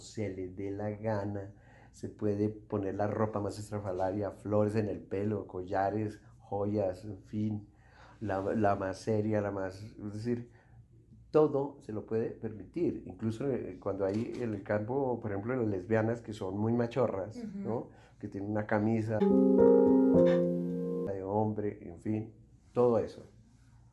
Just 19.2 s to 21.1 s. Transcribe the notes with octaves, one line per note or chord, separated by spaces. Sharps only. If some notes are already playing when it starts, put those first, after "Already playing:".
Already playing: G3 G#4
C4
C4 A#4
C4
F3 C5